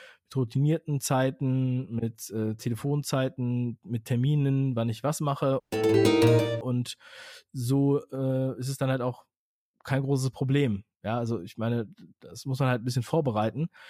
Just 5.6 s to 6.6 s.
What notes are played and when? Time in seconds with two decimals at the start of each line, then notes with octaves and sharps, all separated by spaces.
5.72 A2 A4
5.83 A4
5.89 A2 G4
6.05 D#4 A#4
6.22 A#2 D#5
6.39 D5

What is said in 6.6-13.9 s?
Und so äh, ist es dann halt auch kein großes Problem. Ja, also ich meine, das muss man halt ein bisschen vorbereiten,